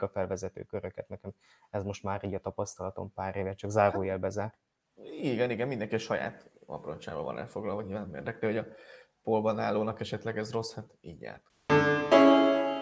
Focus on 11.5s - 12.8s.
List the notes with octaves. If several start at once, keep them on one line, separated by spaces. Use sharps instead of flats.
D3
C#4 E4 G#4